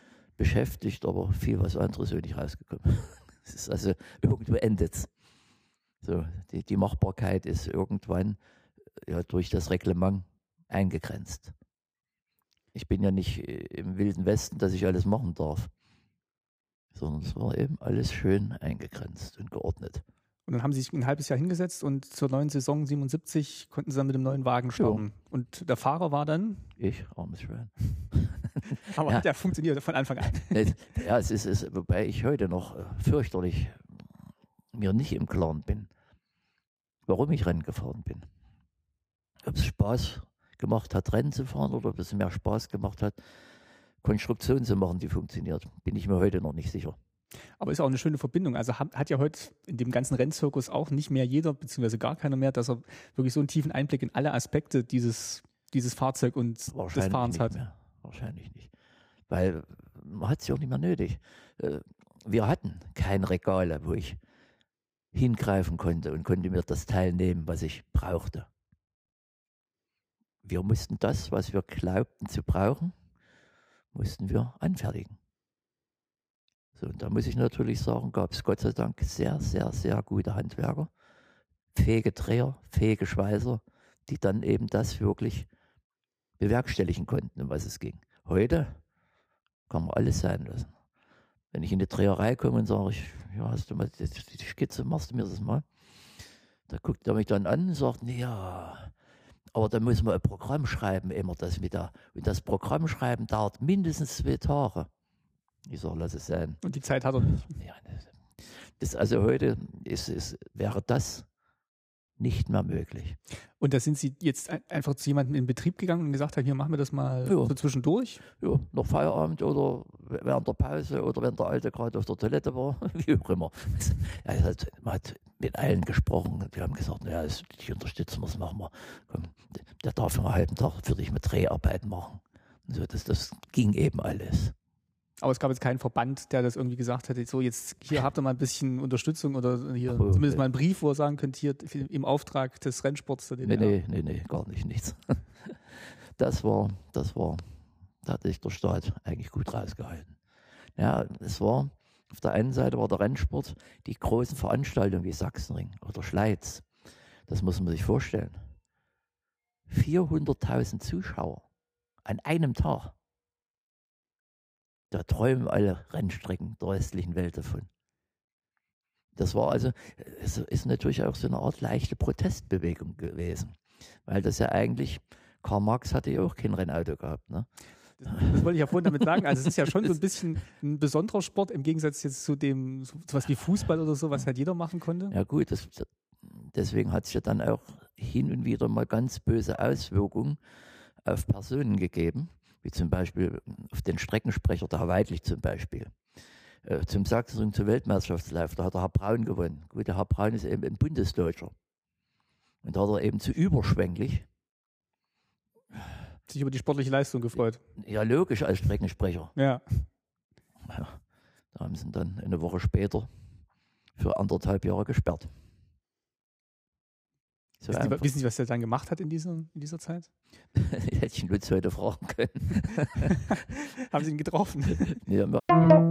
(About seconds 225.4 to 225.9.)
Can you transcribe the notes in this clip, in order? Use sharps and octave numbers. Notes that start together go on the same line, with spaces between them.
E3 F4
D#4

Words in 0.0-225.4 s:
beschäftigt, aber viel was anderes ist nicht rausgekommen. Es ist also, irgendwo endet's. So, die, die Machbarkeit ist irgendwann ja, durch das Reglement eingegrenzt. Ich bin ja nicht äh, im Wilden Westen, dass ich alles machen darf. Sondern es war eben alles schön eingegrenzt und geordnet. Und dann haben sie sich ein halbes Jahr hingesetzt und zur neuen Saison 77 konnten sie dann mit dem neuen Wagen starten. Und der Fahrer war dann, Ich, armes Schwein. aber Ja. der funktionierte von Anfang an. Ja, es ist, es, wobei ich heute noch äh, fürchterlich mir nicht im Klaren bin, warum ich Rennen gefahren bin. Ob es Spaß gemacht hat, Rennen zu fahren oder ob es mehr Spaß gemacht hat, Konstruktion zu machen, die funktioniert, bin ich mir heute noch nicht sicher. Aber ist auch eine schöne Verbindung. Also hat, hat ja heute in dem ganzen Rennzirkus auch nicht mehr jeder, beziehungsweise gar keiner mehr, dass er wirklich so einen tiefen Einblick in alle Aspekte dieses, dieses Fahrzeug und des Fahrens hat. mehr. Wahrscheinlich nicht. Weil man hat es ja auch nicht mehr nötig. Äh, Wir hatten kein Regale, wo ich hingreifen konnte und konnte mir das Teil nehmen, was ich brauchte. Wir mussten das, was wir glaubten zu brauchen, mussten wir anfertigen. So, und da muss ich natürlich sagen, gab es Gott sei Dank sehr, sehr, sehr gute Handwerker, fähige Dreher, fähige Schweißer, die dann eben das wirklich bewerkstelligen konnten, um was es ging. Heute kann man alles sein lassen. Wenn ich in die Dreherei komme und sage, ich, ja, hast du mal die, Skizze, machst du mir das mal? Da guckt er mich dann an und sagt, ja, aber da muss man ein Programm schreiben, immer das da. Und das Programm schreiben dauert mindestens zwei Tage. Ich sage, lass es sein. Und die Zeit hat er nicht. Ja, das, also heute ist, ist, wäre das nicht mehr möglich. Und da sind sie jetzt ein, einfach zu jemandem in Betrieb gegangen und gesagt haben, hier machen wir das mal Ja. so zwischendurch. ja, noch Feierabend oder während der Pause oder wenn der Alte gerade auf der Toilette war, wie auch immer. Es hat, man hat mit allen gesprochen und die haben gesagt, naja, dich unterstützen wir, das machen wir. Komm, der darf für einen halben Tag für dich mit Dreharbeit machen. Und so, das, das ging eben alles. Aber es gab jetzt keinen Verband, der das irgendwie gesagt hätte, so jetzt hier habt ihr mal ein bisschen Unterstützung oder hier Aber, zumindest äh, mal einen Brief, wo er sagen könnt, hier im Auftrag des Rennsports der Nee, nee, nee, nee, gar nicht, nichts. Das war, das war, da hatte ich der Staat eigentlich gut rausgehalten. Ja, es war, auf der einen Seite war der Rennsport die großen Veranstaltungen wie Sachsenring oder Schleiz. Das muss man sich vorstellen. 400.000 Zuschauer an einem Tag. Da träumen alle Rennstrecken der westlichen Welt davon. Das war also, es ist natürlich auch so eine Art leichte Protestbewegung gewesen. Weil das ja eigentlich, Karl Marx hatte ja auch kein Rennauto gehabt. Ne? Das, das wollte ich ja vorhin damit sagen. Also es ist ja schon so ein bisschen ein besonderer Sport im Gegensatz jetzt zu dem, so was wie Fußball oder so, was halt jeder machen konnte. Ja gut, das, deswegen hat es ja dann auch hin und wieder mal ganz böse Auswirkungen auf Personen gegeben, wie zum Beispiel auf den Streckensprecher, der Herr Weidlich zum Beispiel. Äh, zum Sachsen zur Weltmeisterschaftslauf, da hat der Herr Braun gewonnen. Gut, der Herr Braun ist eben ein Bundesdeutscher. Und da hat er eben zu überschwänglich sich über die sportliche Leistung gefreut. Ja, logisch als Streckensprecher. Ja. ja. Da haben sie ihn dann eine Woche später für anderthalb Jahre gesperrt. So wissen, Sie, wissen, Sie, was er dann gemacht hat in dieser, in dieser Zeit? Hätte ich ihn Lutz heute fragen können. haben Sie ihn getroffen? Nee, wir